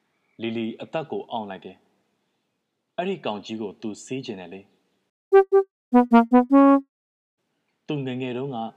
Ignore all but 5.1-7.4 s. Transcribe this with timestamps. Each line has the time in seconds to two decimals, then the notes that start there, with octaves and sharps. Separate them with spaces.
5.33 G4
5.52 G4
5.93 B3
6.11 A#3
6.32 B3
6.51 C#4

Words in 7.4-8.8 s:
သူငငယ်တုန်းက